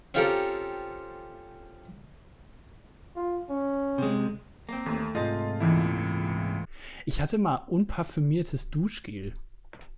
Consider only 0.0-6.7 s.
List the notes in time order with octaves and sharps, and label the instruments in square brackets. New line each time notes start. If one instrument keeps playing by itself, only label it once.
[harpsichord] C4 C#4 F4 G4 A4 A#4
[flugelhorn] F4
C#4
[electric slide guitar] C3 G#3
[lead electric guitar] A#3 C4
[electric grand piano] D#2 [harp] A3
[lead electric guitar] G#2 C3 [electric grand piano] F4 [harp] D#5 A5
[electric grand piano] C#2 A#2 E4 [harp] E3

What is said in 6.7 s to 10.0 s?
Ich hatte mal unparfümiertes Duschgel.